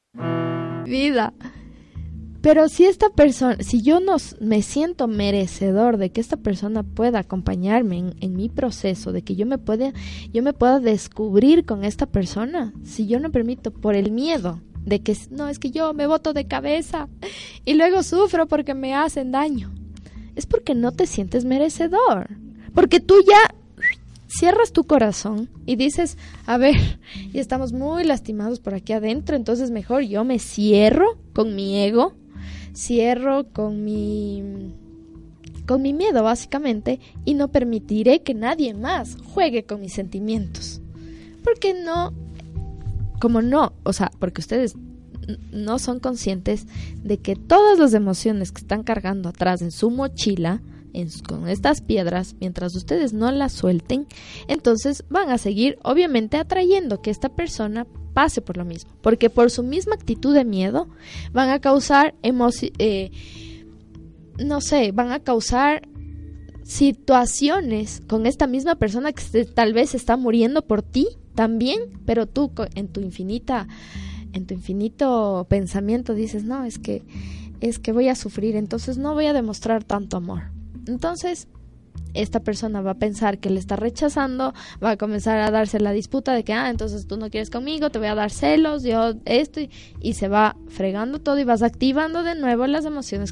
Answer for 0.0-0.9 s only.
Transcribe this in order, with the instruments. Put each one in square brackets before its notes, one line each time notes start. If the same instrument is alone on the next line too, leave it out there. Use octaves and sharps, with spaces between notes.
[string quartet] B2 E3